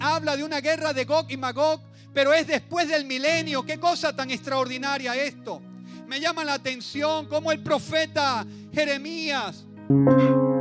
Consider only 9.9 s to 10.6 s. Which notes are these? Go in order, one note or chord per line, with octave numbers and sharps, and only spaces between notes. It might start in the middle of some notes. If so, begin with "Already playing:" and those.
Already playing: C#3
C4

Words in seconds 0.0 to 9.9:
habla de una guerra de Gog y Magog, pero es después del milenio. Qué cosa tan extraordinaria esto. Me llama la atención cómo el profeta Jeremías